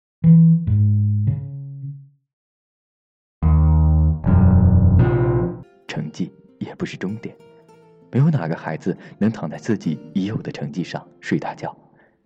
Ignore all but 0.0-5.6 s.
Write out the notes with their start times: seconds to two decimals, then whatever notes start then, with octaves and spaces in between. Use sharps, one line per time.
0.24 E3
0.67 G#2
1.27 C#3
3.43 D#2
4.24 E1 F#2
4.99 A#1 C3 F3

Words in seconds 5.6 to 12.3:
成绩。也不是终点，没有哪个孩子能躺在自己已有的成绩上睡大觉，